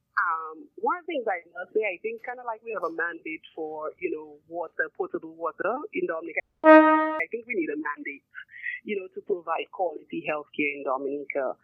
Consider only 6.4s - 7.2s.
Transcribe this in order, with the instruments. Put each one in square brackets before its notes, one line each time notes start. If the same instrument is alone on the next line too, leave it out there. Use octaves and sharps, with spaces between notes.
[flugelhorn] D#4